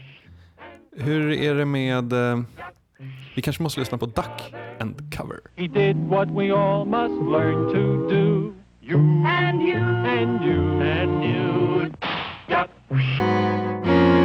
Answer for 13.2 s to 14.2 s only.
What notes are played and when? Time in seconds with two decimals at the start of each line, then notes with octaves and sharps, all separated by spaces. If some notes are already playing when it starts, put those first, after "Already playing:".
Already playing: G#2 F#3 B3
13.83 F2 F3 A#3 C#4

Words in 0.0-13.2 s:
Hur är det med... Eh, vi kanske måste lyssna på Duck and Cover. He did what we all must learn to do. You and you and you and you. Duck